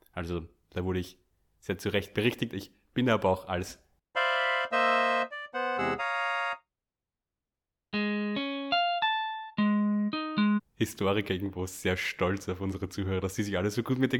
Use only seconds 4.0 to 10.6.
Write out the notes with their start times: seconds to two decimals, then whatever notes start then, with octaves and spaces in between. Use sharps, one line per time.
4.16 C5 D5 E5 F5 B5 C6
4.72 A#3 C5 D#5 E5 E6
5.31 D5
5.54 B3 C5 F#5
5.78 E2 C3 G#3 G#4 F#5 E6
5.99 C#5 F5 A#5 D#6
7.94 G#3
8.36 C#4
8.72 F5
9.02 A5
9.58 G#3
10.13 D#4
10.38 G#3